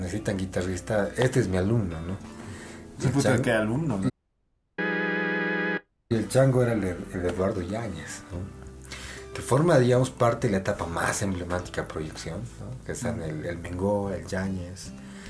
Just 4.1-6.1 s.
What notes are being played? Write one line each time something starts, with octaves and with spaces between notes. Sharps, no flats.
F3 G3 D#4 G#4 B4 G#5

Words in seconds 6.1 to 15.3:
Y el chango era el, el Eduardo Yáñez, ¿no? que forma, digamos, parte de la etapa más emblemática de proyección, ¿no? que están el, el Mengó, el Yáñez,